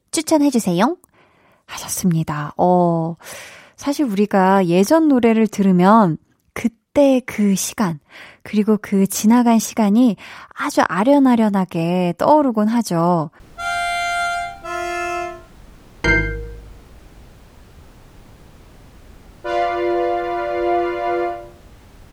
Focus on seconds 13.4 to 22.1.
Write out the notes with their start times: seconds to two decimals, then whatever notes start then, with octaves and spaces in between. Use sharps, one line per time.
13.59 F5 G5
14.64 F4 E5
16.04 G#1 E3 A#4 G6 C7
19.44 F4 B4 D5 F5